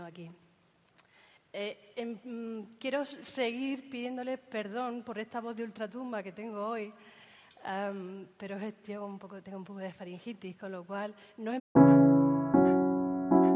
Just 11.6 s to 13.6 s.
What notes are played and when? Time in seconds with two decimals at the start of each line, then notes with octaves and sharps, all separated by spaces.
11.75 C#3 E3 C#4 E4
12.54 F#3 C#4 E4
13.31 F#3 C#4 E4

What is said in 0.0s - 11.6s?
aquí. Eh, em, mm, quiero seguir pidiéndole perdón por esta voz de ultratumba que tengo hoy, pero tengo un, poco, tengo un poco de faringitis, con lo cual no es